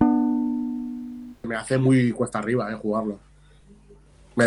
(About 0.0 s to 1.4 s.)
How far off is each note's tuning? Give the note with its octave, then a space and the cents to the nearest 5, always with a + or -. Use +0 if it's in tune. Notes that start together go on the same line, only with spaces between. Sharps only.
B3 -15 D4 +25